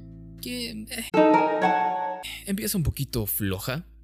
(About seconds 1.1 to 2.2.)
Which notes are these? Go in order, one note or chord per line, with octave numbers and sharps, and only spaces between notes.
D#4 A4
A#4 G#5
C#5 F#5 A5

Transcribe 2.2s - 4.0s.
empieza un poquito floja,